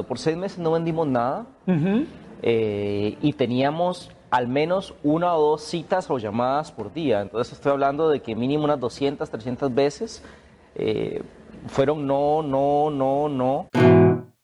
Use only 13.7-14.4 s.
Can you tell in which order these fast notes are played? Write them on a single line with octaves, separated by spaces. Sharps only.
B2 E3 G#2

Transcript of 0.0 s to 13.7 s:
Por seis meses no vendimos nada eh, y teníamos al menos una o dos citas o llamadas por día. Entonces estoy hablando de que mínimo unas 200, 300 veces eh, fueron no, no, no, no.